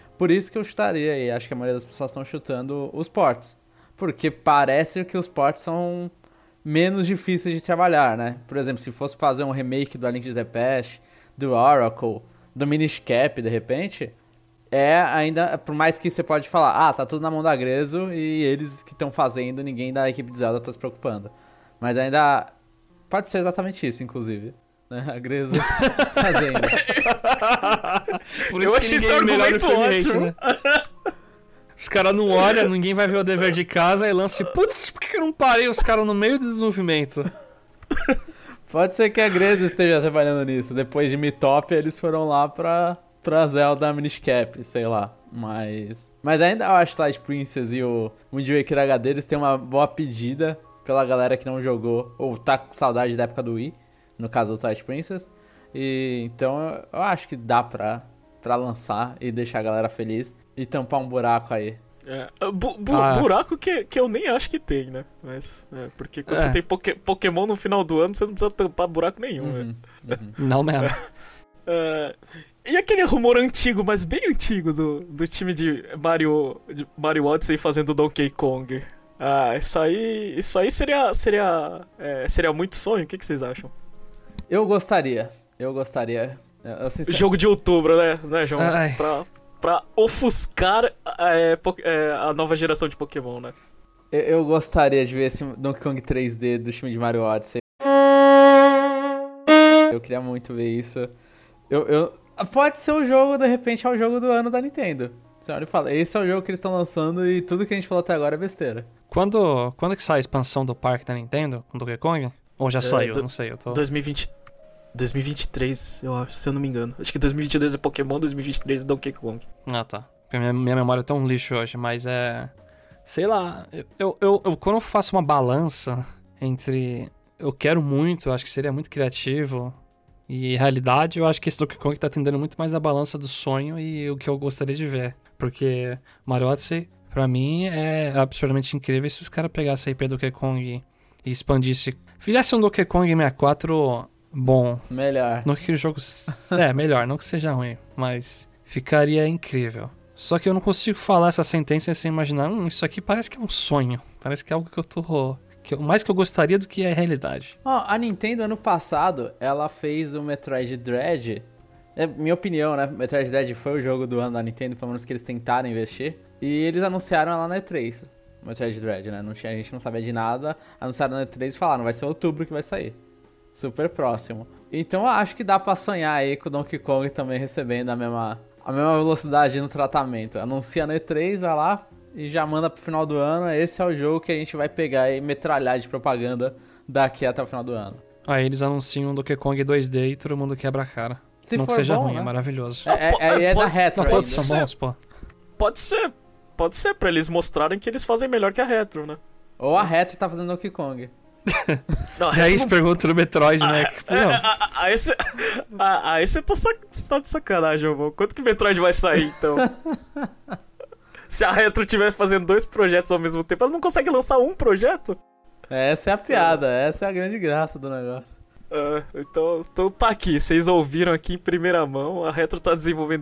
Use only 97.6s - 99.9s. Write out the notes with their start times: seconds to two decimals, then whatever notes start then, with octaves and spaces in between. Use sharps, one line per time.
97.83 C#4
99.48 D#4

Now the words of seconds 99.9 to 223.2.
Eu queria muito ver isso. Eu, eu... Pode ser o jogo, de repente, é o jogo do ano da Nintendo. Você olha e fala, esse é o jogo que eles estão lançando e tudo que a gente falou até agora é besteira. Quando, quando que sai a expansão do parque da Nintendo com Donkey Kong? Ou já é, saiu? Do, não sei, eu tô... 2020, 2023, eu acho, se eu não me engano. Acho que 2022 é Pokémon, 2023 é Donkey Kong. Ah, tá. Minha, minha memória é tão lixo hoje, mas é. Sei lá, eu, eu, eu, quando eu faço uma balança entre. Eu quero muito, acho que seria muito criativo. E realidade, eu acho que esse Donkey Kong tá atendendo muito mais a balança do sonho e o que eu gostaria de ver. Porque Mario Odyssey, pra mim, é absurdamente incrível se os caras pegassem a IP do Donkey Kong e expandisse. Fizesse um Donkey Kong 64 bom. Melhor. Não que o jogo. é, melhor, não que seja ruim, mas ficaria incrível. Só que eu não consigo falar essa sentença sem imaginar, hum, isso aqui parece que é um sonho. Parece que é algo que eu tô. Que eu, mais que eu gostaria do que é realidade. Ó, oh, a Nintendo ano passado, ela fez o Metroid Dread. É minha opinião, né? Metroid Dread foi o jogo do ano da Nintendo, pelo menos que eles tentaram investir. E eles anunciaram ela na E3. Metroid Dread, né? Não tinha, a gente não sabia de nada. Anunciaram na E3 e falaram, vai ser outubro que vai sair super próximo. Então eu acho que dá para sonhar aí com o Donkey Kong também recebendo a mesma, a mesma velocidade no tratamento. Anuncia no E3, vai lá e já manda pro final do ano. Esse é o jogo que a gente vai pegar e metralhar de propaganda daqui até o final do ano. Aí eles anunciam Donkey Kong 2D e todo mundo quebra a cara. Se não que seja bom, ruim, é né? é maravilhoso. É, é, é da retro. Não, todos são bons, pô. Pode ser, pode ser, pra eles mostrarem que eles fazem melhor que a retro, né? Ou a retro tá fazendo Donkey Kong. Não, e aí se pergunta no Metroid, né? Aí você aí você tá, tá de sacanagem, irmão. Quanto que Metroid vai sair, então? se a Retro estiver fazendo dois projetos ao mesmo tempo, ela não consegue lançar um projeto? Essa é a piada, é. essa é a grande graça do negócio. Uh, então, então tá aqui, vocês ouviram aqui em primeira mão, a Retro tá desenvolvendo